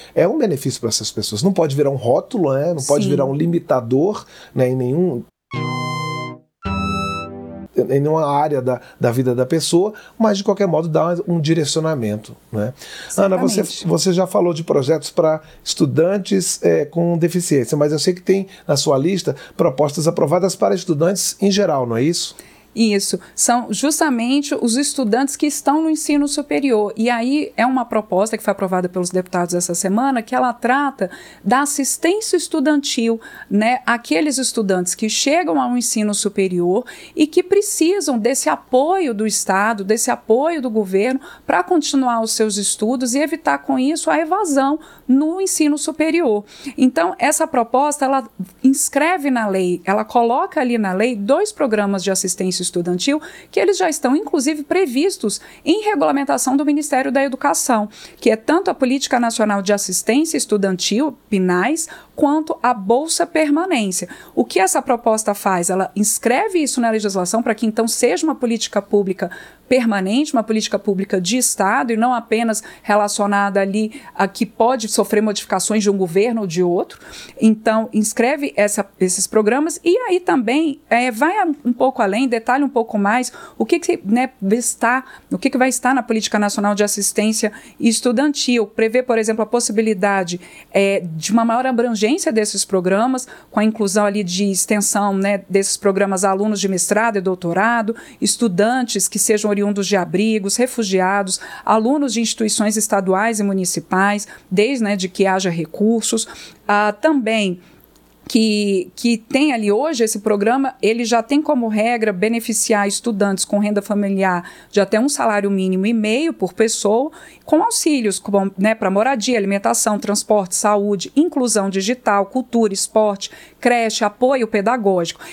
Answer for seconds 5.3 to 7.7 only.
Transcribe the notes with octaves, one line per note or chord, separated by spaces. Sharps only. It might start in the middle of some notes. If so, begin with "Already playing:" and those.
B2 D#3 C6
E2 G2 G3 E6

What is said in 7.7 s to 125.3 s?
em nenhuma área da, da vida da pessoa, mas de qualquer modo dá um direcionamento. Né? Ana, você, você já falou de projetos para estudantes é, com deficiência, mas eu sei que tem na sua lista propostas aprovadas para estudantes em geral, não é isso? Isso, são justamente os estudantes que estão no ensino superior. E aí é uma proposta que foi aprovada pelos deputados essa semana, que ela trata da assistência estudantil, né? Aqueles estudantes que chegam ao ensino superior e que precisam desse apoio do Estado, desse apoio do governo para continuar os seus estudos e evitar com isso a evasão no ensino superior. Então, essa proposta ela inscreve na lei, ela coloca ali na lei dois programas de assistência estudantil, que eles já estão inclusive previstos em regulamentação do Ministério da Educação, que é tanto a Política Nacional de Assistência Estudantil, PNAES, quanto a Bolsa Permanência. O que essa proposta faz? Ela inscreve isso na legislação para que então seja uma política pública permanente, uma política pública de Estado e não apenas relacionada ali a que pode sofrer modificações de um governo ou de outro. Então, inscreve essa, esses programas e aí também é, vai um pouco além, detalhe um pouco mais o que, que né, está, o que, que vai estar na Política Nacional de Assistência Estudantil. Prevê, por exemplo, a possibilidade é, de uma maior abrangência desses programas, com a inclusão ali de extensão né, desses programas a alunos de mestrado e doutorado, estudantes que sejam oriundos de abrigos, refugiados, alunos de instituições estaduais e municipais, desde né, de que haja recursos. Ah, também que, que tem ali hoje esse programa, ele já tem como regra beneficiar estudantes com renda familiar de até um salário mínimo e meio por pessoa, com auxílios né, para moradia, alimentação, transporte, saúde, inclusão digital, cultura, esporte, creche, apoio pedagógico.